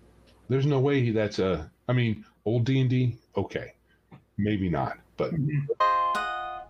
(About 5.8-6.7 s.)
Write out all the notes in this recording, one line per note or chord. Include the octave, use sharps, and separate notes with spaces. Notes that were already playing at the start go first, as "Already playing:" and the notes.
Already playing: F4 G#4 C5 D#5
D#5 F#5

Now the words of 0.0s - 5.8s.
there's no way he, that's a. I mean, old D and D, okay, maybe not, but Mhm.